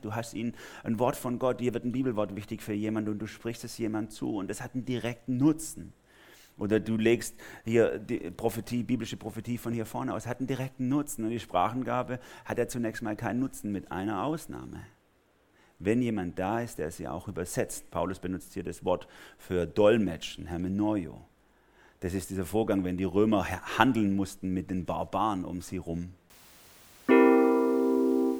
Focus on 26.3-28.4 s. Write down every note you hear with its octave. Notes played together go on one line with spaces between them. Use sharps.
C4 E4 G4 A#4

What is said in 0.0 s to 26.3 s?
Du hast ihnen ein Wort von Gott, hier wird ein Bibelwort wichtig für jemanden und du sprichst es jemand zu und das hat einen direkten Nutzen. Oder du legst hier die Prophetie, biblische Prophetie von hier vorne aus, hat einen direkten Nutzen. Und die Sprachengabe hat ja zunächst mal keinen Nutzen, mit einer Ausnahme wenn jemand da ist, der sie auch übersetzt. Paulus benutzt hier das Wort für Dolmetschen, Hermenoio. Das ist dieser Vorgang, wenn die Römer handeln mussten mit den Barbaren um sie herum,